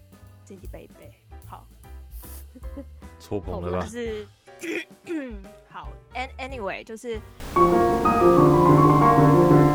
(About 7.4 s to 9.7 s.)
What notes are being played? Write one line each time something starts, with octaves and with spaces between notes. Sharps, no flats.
F3 C#6
A#3
D2
A#3 D#6
F3 D6
D3 C#6
F3 B5
D3 C6
C#6
D3 C6
A#3 C#6
D3
F3
D3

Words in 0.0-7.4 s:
经济贝贝，好，错捧了吧？就是 好，an，anyway，就是。